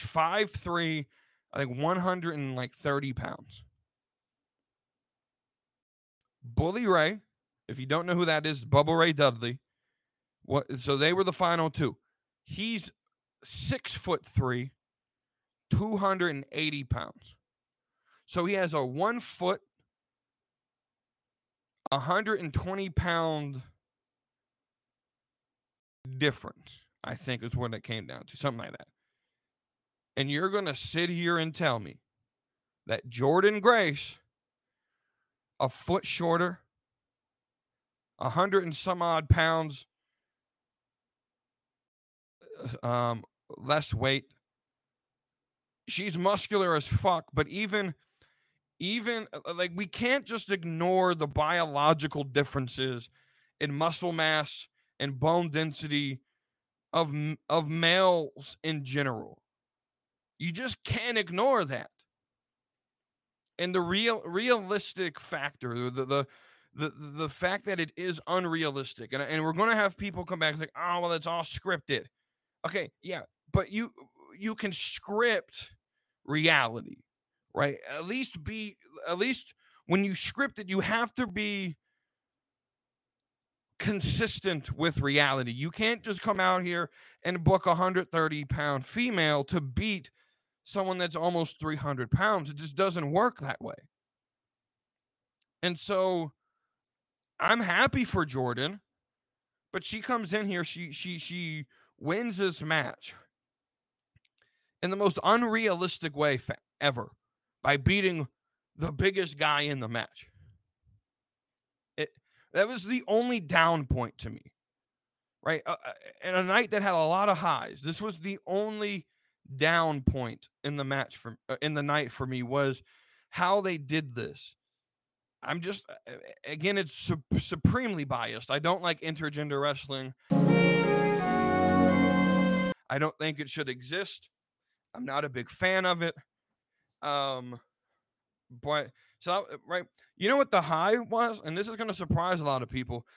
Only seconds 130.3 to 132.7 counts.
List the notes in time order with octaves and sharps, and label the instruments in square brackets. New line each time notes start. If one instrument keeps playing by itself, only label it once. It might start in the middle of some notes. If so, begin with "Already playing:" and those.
Already playing: [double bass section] D3 F3 G#3 C#4
[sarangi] A#4
G#4
[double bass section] F#2 D#3 F#3 A#3 C#4 [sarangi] F#4
[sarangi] C5